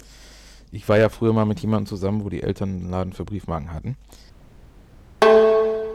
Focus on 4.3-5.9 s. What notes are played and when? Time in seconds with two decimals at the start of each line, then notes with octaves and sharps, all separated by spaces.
5.22 A3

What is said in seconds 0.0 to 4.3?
ich war ja früher mal mit jemandem zusammen, wo die Eltern einen Laden für Briefmarken hatten.